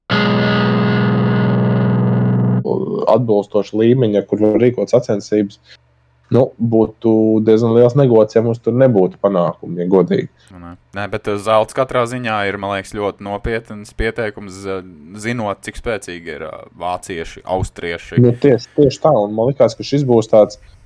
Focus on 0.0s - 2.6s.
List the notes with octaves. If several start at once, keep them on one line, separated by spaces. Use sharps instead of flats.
B1 G#3